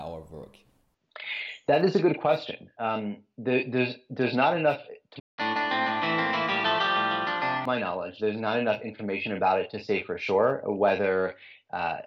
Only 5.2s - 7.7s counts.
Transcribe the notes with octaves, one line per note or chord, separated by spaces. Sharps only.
A2 D4
A2 D4
A2 C4
A2 D4
A2 E3 E4
A#3 C4
E3 A#3 E4
A2 G3 G4
F3 A3 A4
F3 G3 G4
A2
F3
F3 D4
C3 D4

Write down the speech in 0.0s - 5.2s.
our work? That is a good question. Um, the, there's there's not enough, to